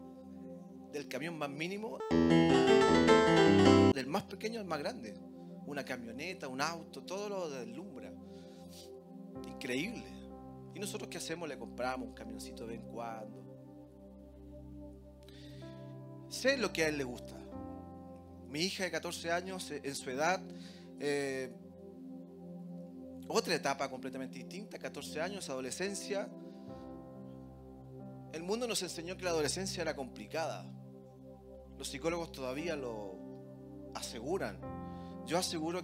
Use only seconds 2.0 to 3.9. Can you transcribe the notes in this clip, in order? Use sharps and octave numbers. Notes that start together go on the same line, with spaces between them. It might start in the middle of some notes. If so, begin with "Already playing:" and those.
Already playing: A4
E2
E3
C3 F#4
A3 G4
A4
E2
B4
A3 A4 C5
E3
G4 B4
G2
F#4
G2 C4 E4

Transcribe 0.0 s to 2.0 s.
Del camión más mínimo,